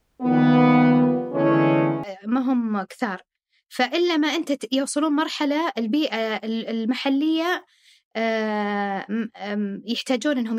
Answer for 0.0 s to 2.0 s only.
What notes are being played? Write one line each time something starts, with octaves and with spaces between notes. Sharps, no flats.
D#3 F3 G3 A#3 B3
D3 E3 G#3 A3 B3 C#4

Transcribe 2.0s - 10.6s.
ما هم كثار. فإلا ما أنت يوصلون مرحلة البيئة ال- المحلية آه، يحتاجون إنهم